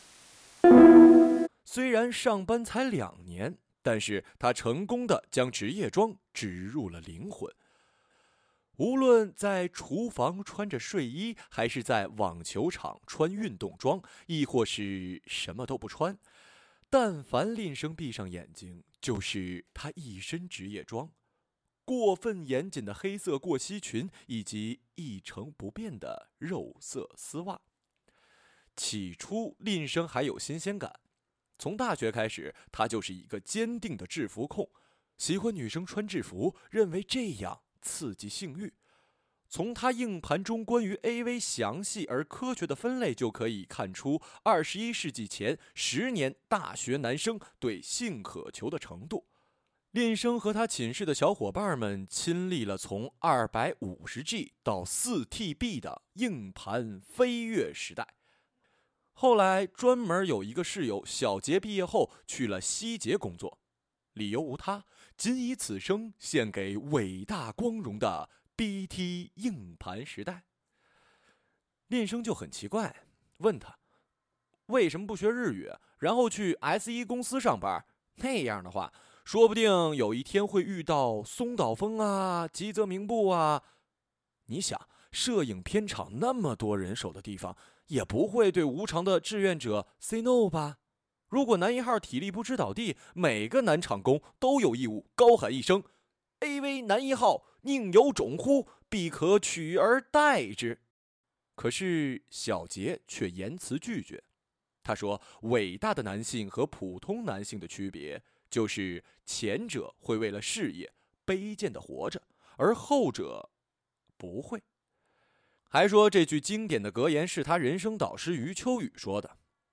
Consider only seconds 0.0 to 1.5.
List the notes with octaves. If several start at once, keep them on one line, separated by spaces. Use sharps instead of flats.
F4
B3
E4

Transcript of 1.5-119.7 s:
虽然上班才两年，但是她成功的将职业装植入了灵魂。无论在厨房穿着睡衣，还是在网球场穿运动装，亦或是什么都不穿。但凡林生闭上眼睛，就是他一身职业装：过分严谨的黑色过膝裙，以及一成不变的肉色丝袜。起初，林生还有新鲜感。从大学开始，他就是一个坚定的制服控，喜欢女生穿制服，认为这样刺激性欲。从他硬盘中关于 AV 详细而科学的分类就可以看出，二十一世纪前十年大学男生对性渴求的程度。练生和他寝室的小伙伴们亲历了从二百五十 G 到四 TB 的硬盘飞跃时代。后来，专门有一个室友小杰毕业后去了希捷工作，理由无他，仅以此生献给伟大光荣的。BT 硬盘时代，练生就很奇怪，问他 为什么不学日语，然后去 S 一公司上班？那样的话，说不定有一天会遇到松岛枫啊、吉泽明步啊。你想，摄影片场那么多人手的地方，也不会对无偿的志愿者 say no 吧？如果男一号体力不支倒地，每个男场工都有义务高喊一声。A.V. 男一号宁有种乎？必可取而代之。可是小杰却言辞拒绝。他说：“伟大的男性和普通男性的区别，就是前者会为了事业卑贱的活着，而后者不会。”还说这句经典的格言是他人生导师余秋雨说的。